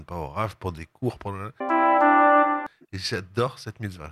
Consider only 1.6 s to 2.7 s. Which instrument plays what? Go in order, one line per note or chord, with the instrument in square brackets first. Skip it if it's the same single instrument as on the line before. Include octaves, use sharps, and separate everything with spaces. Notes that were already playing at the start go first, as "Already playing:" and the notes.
Already playing: [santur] C4 G4 D5 F5
[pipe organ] E4
D4